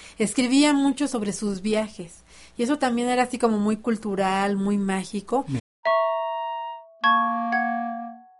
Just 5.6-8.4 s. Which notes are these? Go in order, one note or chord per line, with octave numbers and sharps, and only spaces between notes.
E5 A#5 C#6
A#3 A5 C#6 G#6
F#5 G#6